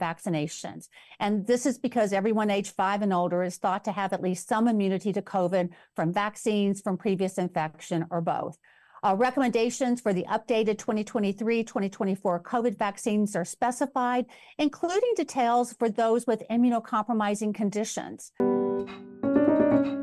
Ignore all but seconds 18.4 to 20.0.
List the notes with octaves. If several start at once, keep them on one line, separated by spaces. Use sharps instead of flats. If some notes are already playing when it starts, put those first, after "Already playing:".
Already playing: G3 B3
C#4
D4
D#4
D4
C#4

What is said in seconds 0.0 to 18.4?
vaccinations. And this is because everyone age five and older is thought to have at least some immunity to COVID from vaccines, from previous infection, or both. Uh, recommendations for the updated 2023-2024 COVID vaccines are specified, including details for those with immunocompromising conditions.